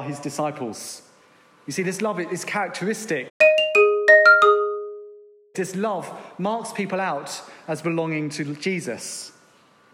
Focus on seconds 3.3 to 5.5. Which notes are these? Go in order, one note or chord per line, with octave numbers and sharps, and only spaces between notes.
D#5 D#7
F7
G#4 D#7
D#5 A#6
F6
G#4 D#6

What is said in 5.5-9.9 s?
This love marks people out as belonging to Jesus.